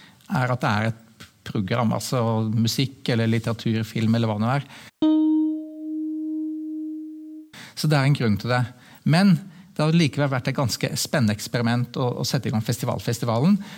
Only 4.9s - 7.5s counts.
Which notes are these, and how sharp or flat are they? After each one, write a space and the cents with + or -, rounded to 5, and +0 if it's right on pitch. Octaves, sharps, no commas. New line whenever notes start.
D#4 +0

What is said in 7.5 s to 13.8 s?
Så det er en grunn til det. Men det har likevel vært et ganske spennende eksperiment å, å sette i gang festivalfestivalen.